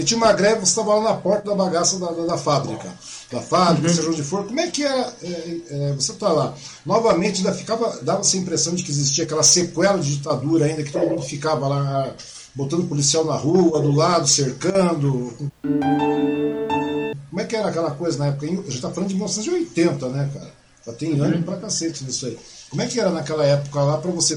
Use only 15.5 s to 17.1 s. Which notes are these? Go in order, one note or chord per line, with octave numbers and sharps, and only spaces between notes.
D3
D3 G5
A3 A5
D3
A3
A3
D3 A5
A3